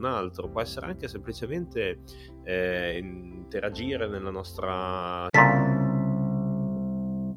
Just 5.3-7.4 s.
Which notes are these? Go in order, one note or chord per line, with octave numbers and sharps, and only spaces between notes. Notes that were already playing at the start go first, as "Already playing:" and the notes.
C2 A#2 C#3 A4 A6 B6